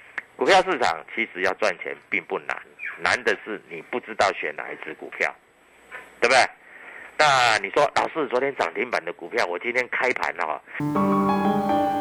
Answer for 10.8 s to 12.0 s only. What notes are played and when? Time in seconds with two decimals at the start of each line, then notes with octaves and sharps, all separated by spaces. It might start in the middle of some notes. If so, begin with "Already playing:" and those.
Already playing: D3
10.95 G3 C#6
11.12 C#6
11.20 D4
11.29 G#5
11.44 G#3 G5
11.69 D4 G5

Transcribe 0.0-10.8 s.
股票市场其实要赚钱并不难，难的是你不知道选哪一只股票，对不对？那你说，老师，昨天涨停板的股票，我今天开盘了，